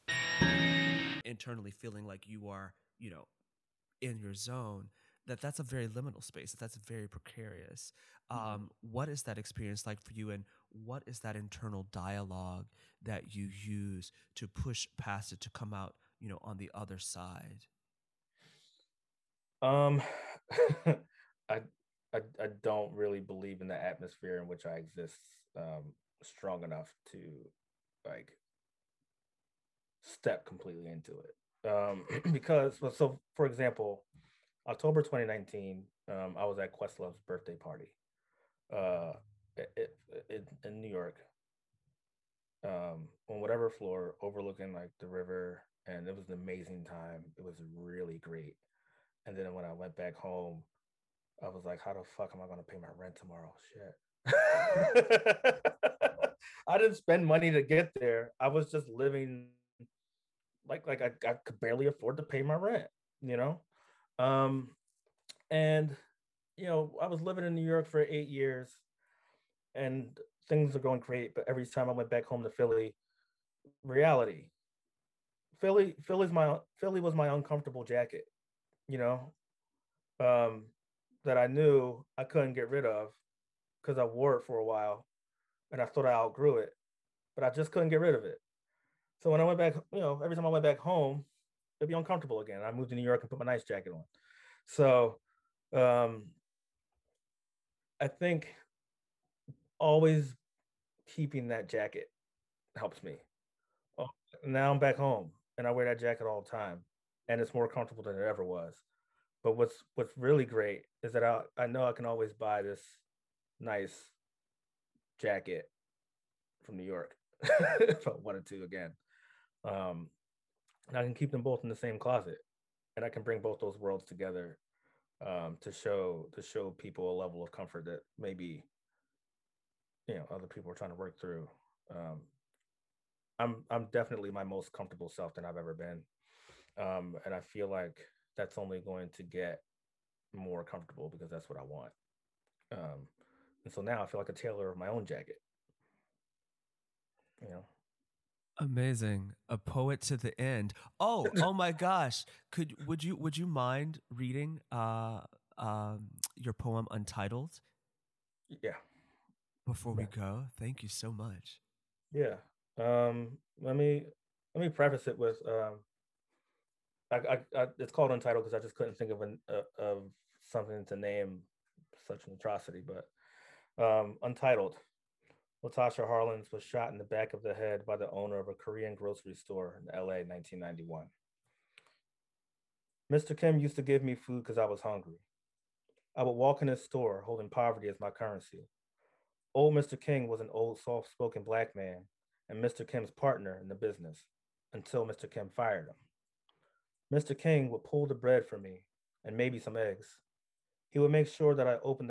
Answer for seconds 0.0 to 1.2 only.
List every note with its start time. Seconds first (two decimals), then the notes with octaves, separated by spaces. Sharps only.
0.09 B2 E3 A#6
0.41 D3 E3 F#3 B3 C#4 D#4 G6 G#6